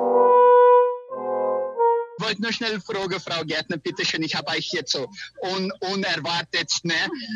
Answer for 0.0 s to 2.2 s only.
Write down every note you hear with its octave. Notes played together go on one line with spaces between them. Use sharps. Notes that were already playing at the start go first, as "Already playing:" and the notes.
Already playing: A#2 G3 B3
B4
B2 G#3 B3 C5
A#4